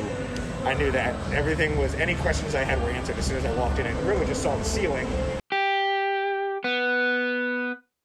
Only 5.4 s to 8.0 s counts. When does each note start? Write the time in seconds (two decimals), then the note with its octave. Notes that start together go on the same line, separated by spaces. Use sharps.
5.52 G4
6.64 B3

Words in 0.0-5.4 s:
I knew that everything was any questions I had were answered as soon as I walked in and really just saw the ceiling,